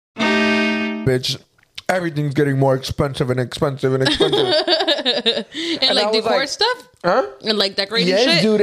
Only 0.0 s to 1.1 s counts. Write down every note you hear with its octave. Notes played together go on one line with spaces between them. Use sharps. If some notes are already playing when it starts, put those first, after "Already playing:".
A3 D#4 G4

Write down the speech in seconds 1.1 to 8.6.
bitch, everything's getting more expensive and expensive and expensive. And, I like decor like- stuff huh? and like decorating Yes, shit. dude,